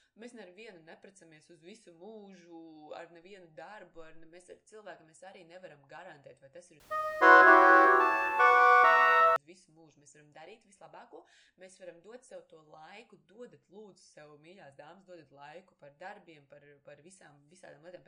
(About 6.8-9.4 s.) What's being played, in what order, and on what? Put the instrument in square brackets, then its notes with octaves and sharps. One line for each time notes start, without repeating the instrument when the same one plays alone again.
[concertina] D#5
E4 F#4 B4 C#5 F#5 C6
E4 F#4 G4 C#5
A5
B4 F#5 C#6 D6
E5 A#5